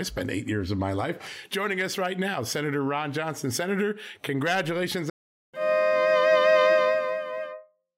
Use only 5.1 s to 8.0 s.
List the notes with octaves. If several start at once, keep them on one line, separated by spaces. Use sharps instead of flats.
C5 D#5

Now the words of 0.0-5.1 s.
I spent eight years of my life. Joining us right now, Senator Ron Johnson. Senator, congratulations